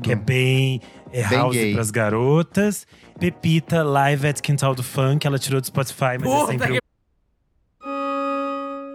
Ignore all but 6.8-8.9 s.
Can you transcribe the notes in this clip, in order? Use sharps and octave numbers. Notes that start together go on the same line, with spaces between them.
C#4 D#6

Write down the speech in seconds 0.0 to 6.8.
que é bem, é Bem house gay. pras garotas. Pepita, Live at Quintal do Funk, ela tirou do Spotify, mas Puta é sempre que